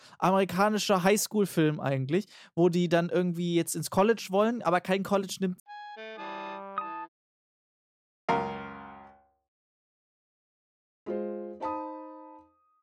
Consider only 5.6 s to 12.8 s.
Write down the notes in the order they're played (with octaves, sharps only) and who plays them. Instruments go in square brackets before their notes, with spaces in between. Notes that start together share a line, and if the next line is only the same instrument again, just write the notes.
[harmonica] G#5
A3
[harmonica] E3 A5 D#6 [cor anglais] G3
[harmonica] E3 [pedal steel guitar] A5 D#6
[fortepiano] C#2 F#2 A#4 F5
[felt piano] G#3 F4 C5
D#4 C5 A5 B5 D#6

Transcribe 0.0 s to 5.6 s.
amerikanischer Highschool-Film eigentlich, wo die dann irgendwie jetzt ins College wollen, aber kein College nimmt